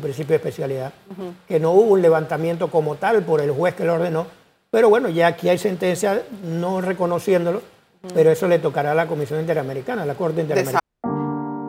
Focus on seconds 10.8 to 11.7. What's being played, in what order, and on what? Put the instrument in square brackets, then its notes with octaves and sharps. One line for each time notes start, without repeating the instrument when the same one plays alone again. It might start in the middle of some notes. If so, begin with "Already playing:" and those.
[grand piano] D3 G3 A#3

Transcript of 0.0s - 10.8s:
principio de especialidad, que no hubo un levantamiento como tal por el juez que lo ordenó, pero bueno, ya aquí hay sentencia no reconociéndolo, pero eso le tocará a la Comisión Interamericana, a la Corte de Interamericana.